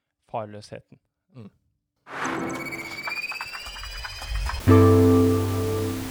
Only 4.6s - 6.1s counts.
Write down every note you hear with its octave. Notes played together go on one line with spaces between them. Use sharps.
G2 C4 E4 A4 D6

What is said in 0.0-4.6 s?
farløsheten. Mm.